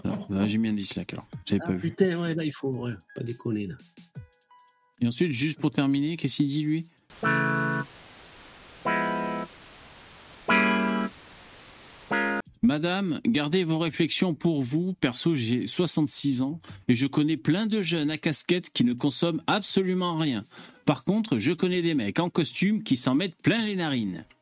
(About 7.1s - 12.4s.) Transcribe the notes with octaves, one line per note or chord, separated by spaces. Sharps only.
C#3 E3 A3
F3 G#3 B3 E4
G3 A#3 C#4 E4 G#4
G#3 C#4 F4 A#4